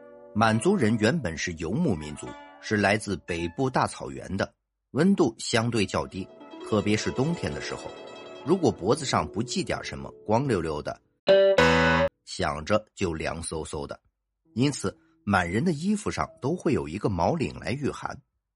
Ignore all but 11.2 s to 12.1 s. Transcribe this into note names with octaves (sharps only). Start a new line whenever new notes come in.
G4 D5
E2 B4 C#5